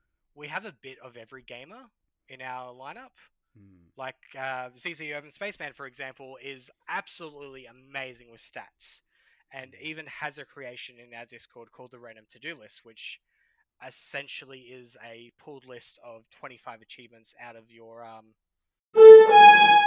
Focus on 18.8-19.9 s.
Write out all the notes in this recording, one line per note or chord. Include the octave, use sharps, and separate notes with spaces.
A4
G#5